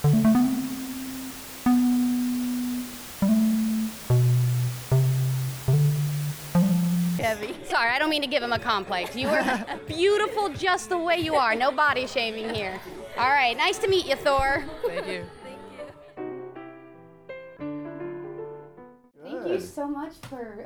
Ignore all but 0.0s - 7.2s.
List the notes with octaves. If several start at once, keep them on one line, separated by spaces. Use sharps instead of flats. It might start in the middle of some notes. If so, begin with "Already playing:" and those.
D3
A3
A3
B3
C4
B3
G3
A3
B2
C3
C3
D3
F3
G3
F3